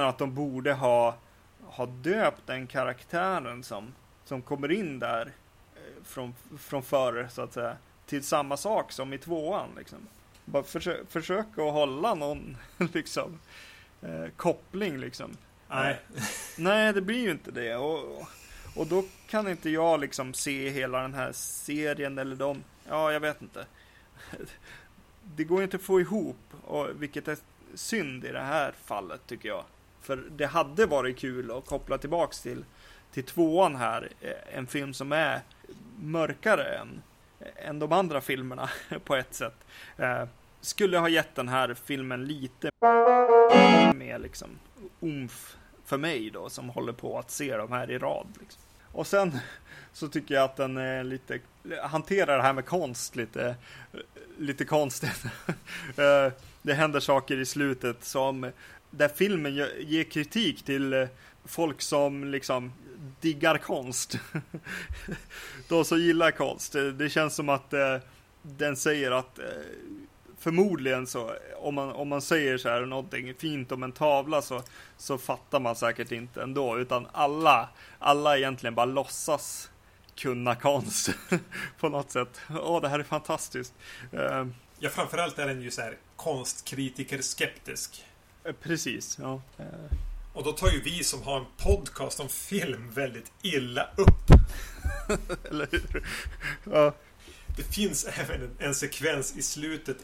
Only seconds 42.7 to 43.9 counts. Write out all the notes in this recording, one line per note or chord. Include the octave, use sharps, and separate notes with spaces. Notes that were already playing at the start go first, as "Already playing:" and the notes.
A#3
B3
A#3
F#3 A#3 B3 C#4 G#4 C#5
E3